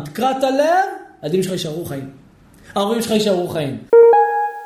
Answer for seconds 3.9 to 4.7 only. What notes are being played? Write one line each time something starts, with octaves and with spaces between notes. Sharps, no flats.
A#4
A#4
G#5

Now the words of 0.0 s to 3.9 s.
תקרא את הלב, הילדים שלך יישארו חיים. ההורים שלך יישארו חיים.